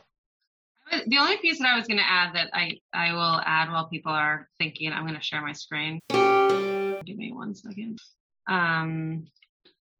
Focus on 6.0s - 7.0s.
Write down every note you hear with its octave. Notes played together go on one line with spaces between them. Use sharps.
C#4 G4
G3